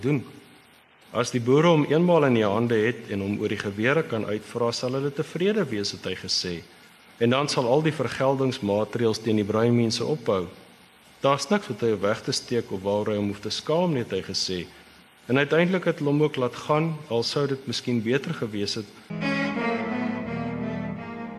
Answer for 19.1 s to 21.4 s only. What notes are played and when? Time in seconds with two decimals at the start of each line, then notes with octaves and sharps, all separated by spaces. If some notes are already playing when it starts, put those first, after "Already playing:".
Already playing: G#2 E3 G#3
19.22 C#4
19.56 A2 F#3 A3 A#3
19.92 B3
20.26 E2 B2 G3 A#3
20.62 A3
20.97 G#2 F3 G#3 A#3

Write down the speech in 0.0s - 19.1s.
doen. As die boere hom eenmaal in die hande het en hom oor die gewere kan uitvra, sal hulle tevrede wees, het hy gesê. En dan sal al die vergeldingsmaatreëls teen die bruinmense ophou. Daar's niks wat hy weg te steek of waar hy hom hoef te skaam nie, het hy gesê. En uiteindelik het hom ook laat gaan, al sou dit miskien beter gewees het